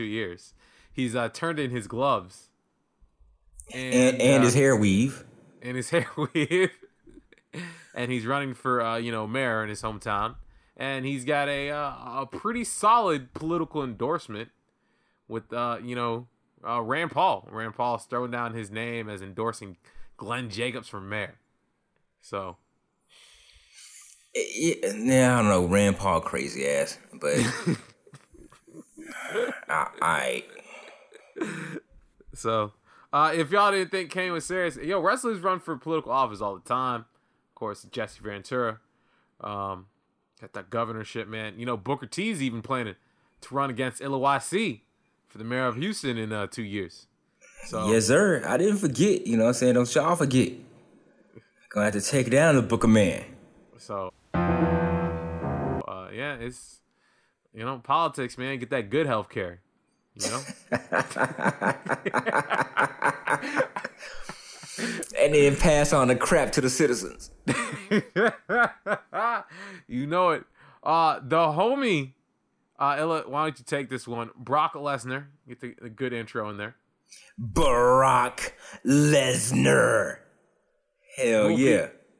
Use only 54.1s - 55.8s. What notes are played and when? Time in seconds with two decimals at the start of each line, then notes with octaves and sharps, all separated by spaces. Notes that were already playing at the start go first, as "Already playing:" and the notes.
54.34 F2 F3
54.47 E2 E3
54.61 E2 E3
55.42 C#2 C#3
55.62 C3